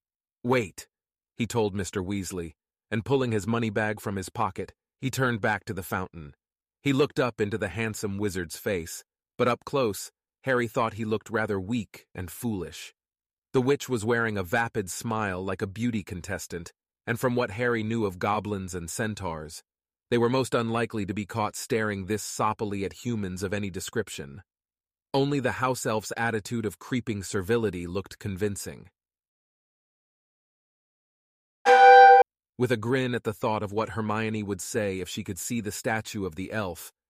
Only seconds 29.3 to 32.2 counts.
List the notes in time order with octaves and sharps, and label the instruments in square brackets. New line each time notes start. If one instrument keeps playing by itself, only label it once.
[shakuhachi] B4 [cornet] G5